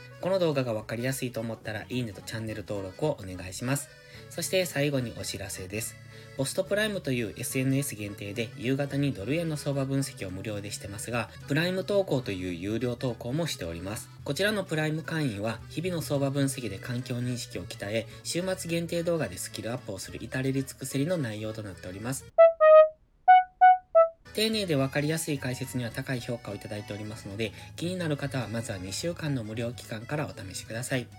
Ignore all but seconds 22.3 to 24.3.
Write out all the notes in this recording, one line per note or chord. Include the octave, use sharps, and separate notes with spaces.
E5
D#5
F#5
F#5
E5